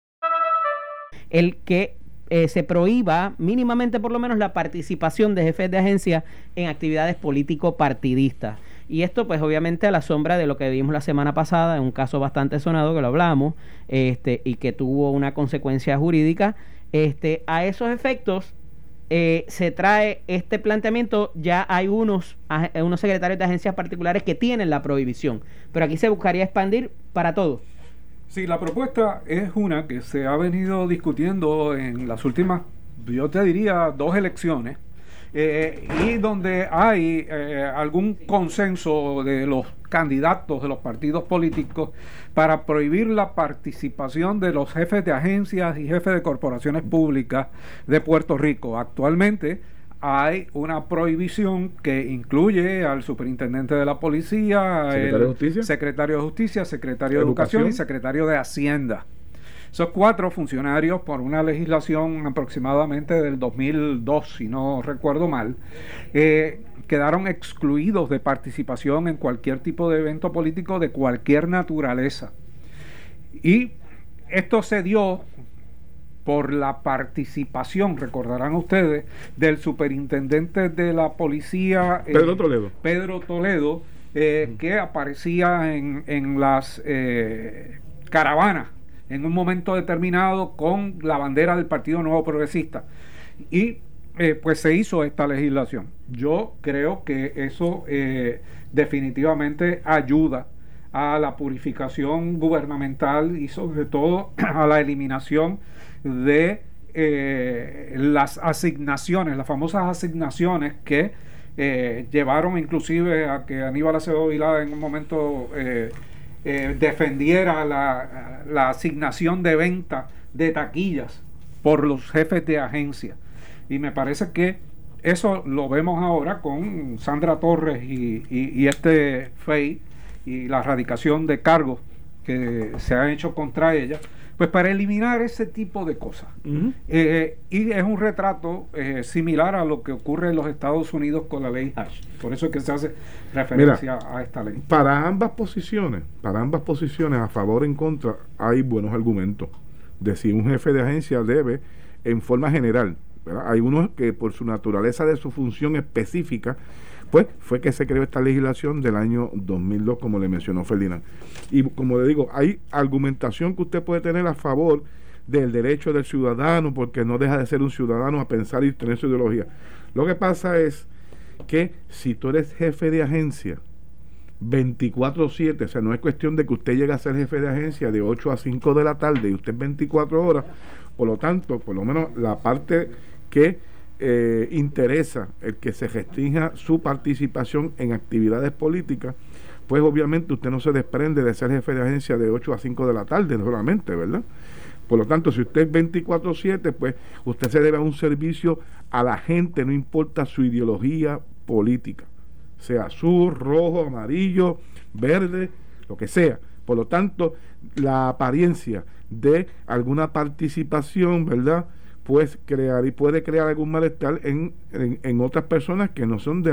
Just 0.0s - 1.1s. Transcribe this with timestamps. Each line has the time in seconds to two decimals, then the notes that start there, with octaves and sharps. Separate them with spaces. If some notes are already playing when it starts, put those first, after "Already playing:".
0.23 E5
0.33 E5
0.43 E5
0.54 E5
0.64 D5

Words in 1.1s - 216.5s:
el que se prohíba mínimamente por lo menos la participación de jefes de agencia en actividades político-partidistas. Y esto pues obviamente a la sombra de lo que vimos la semana pasada, en un caso bastante sonado que lo hablamos, este, y que tuvo una consecuencia jurídica, este, a esos efectos eh, se trae este planteamiento, ya hay unos, unos secretarios de agencias particulares que tienen la prohibición, pero aquí se buscaría expandir para todos. Sí, la propuesta es una que se ha venido discutiendo en las últimas, yo te diría, dos elecciones, eh, y donde hay eh, algún consenso de los candidatos de los partidos políticos para prohibir la participación de los jefes de agencias y jefes de corporaciones públicas de Puerto Rico. Actualmente hay una prohibición que incluye al superintendente de la policía, secretario de justicia, secretario de, justicia, secretario de educación y secretario de hacienda. Esos cuatro funcionarios, por una legislación aproximadamente del 2002, si no recuerdo mal, eh, quedaron excluidos de participación en cualquier tipo de evento político de cualquier naturaleza. Y esto se dio por la participación, recordarán ustedes, del superintendente de la policía eh, Pedro Toledo, Pedro Toledo eh, que aparecía en, en las eh, caravanas en un momento determinado con la bandera del Partido Nuevo Progresista. Y pues se hizo esta legislación. Yo creo que eso definitivamente ayuda a la purificación gubernamental y sobre todo a la eliminación de eh, las asignaciones, las famosas asignaciones que eh, llevaron inclusive a que Aníbal Acevedo Vilá en un momento eh, defendiera la, la, asignación de venta de taquillas por los jefes de agencia. Y me parece que eso lo vemos ahora con Sandra Torres y, este FEI y la erradicación de cargos que se han hecho contra ella, pues para eliminar ese tipo de cosas. Eh, y es un retrato eh, similar a lo que ocurre en los Estados Unidos con la ley Ash. Por eso es que se hace referencia a esta ley. Para ambas posiciones, para ambas posiciones, a favor o en contra, hay buenos argumentos de si un jefe de agencia debe, en forma general, hay unos que por su naturaleza de su función específica, pues fue que se creó esta legislación del año 2002, como le mencionó Ferdinand. Y como le digo, hay argumentación que usted puede tener a favor del derecho del ciudadano, porque no deja de ser un ciudadano a pensar y tener su ideología. Lo que pasa es que si tú eres jefe de agencia, 24-7, o sea, no es cuestión de que usted llegue a ser jefe de agencia de 8 a 5 de la tarde y usted 24 horas, por lo tanto, por lo menos la parte que eh, interesa el que se restrinja su participación en actividades políticas, pues obviamente usted no se desprende de ser jefe de agencia de 8 a 5 de la tarde solamente, ¿verdad? Por lo tanto, si usted es 24/7, pues usted se debe a un servicio a la gente, no importa su ideología política, sea azul, rojo, amarillo, verde, lo que sea. Por lo tanto, la apariencia de alguna participación, ¿verdad? Pues crear y puede crear algún malestar en, en, otras personas que no son de